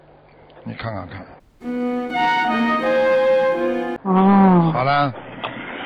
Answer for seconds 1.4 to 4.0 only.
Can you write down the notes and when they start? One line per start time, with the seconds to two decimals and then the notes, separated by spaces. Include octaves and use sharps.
1.63 B3
2.14 F#5 A#5
2.49 A#3 D#5
2.83 C5 G#5
3.56 B3 F4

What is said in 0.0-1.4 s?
你看看看，